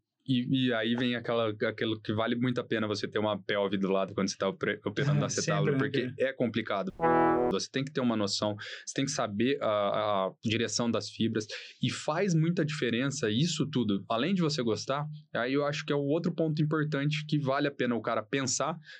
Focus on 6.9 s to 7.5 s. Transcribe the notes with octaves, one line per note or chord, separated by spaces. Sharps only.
E2 B2 E3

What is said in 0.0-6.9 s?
e, e aí vem aquela, aquilo que vale muito a pena você ter uma pelve do lado quando você está operando no acetábulo, né, porque é complicado.